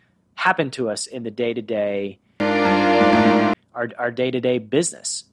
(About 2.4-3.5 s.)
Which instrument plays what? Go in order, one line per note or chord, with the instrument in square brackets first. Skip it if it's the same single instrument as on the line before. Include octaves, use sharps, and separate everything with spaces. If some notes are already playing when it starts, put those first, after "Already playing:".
Already playing: [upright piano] G#2 [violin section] D4 F4 A#4 D5
[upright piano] G2
G#2
A2
G#2